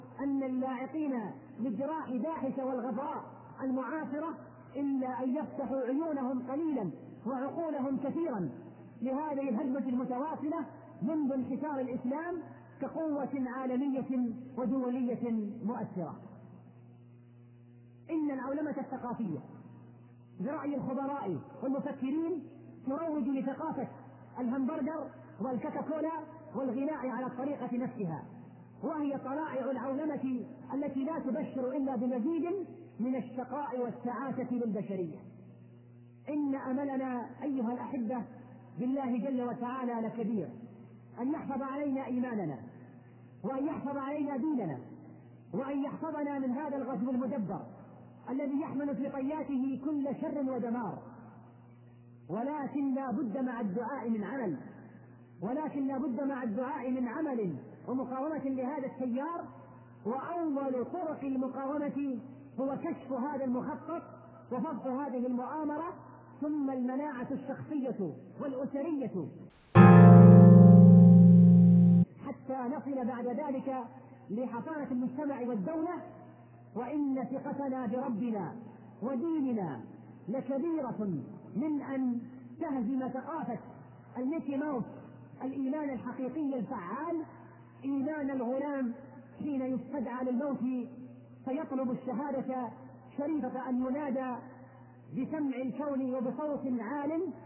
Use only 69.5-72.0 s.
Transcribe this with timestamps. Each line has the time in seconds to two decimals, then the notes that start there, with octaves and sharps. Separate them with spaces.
69.75 A#2 F3 G3 G#4 A4